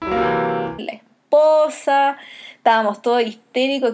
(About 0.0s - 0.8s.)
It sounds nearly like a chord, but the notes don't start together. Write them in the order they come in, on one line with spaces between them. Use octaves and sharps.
E4 F#3 A#3 C3 E3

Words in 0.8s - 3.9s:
la esposa? Estábamos todos histéricos,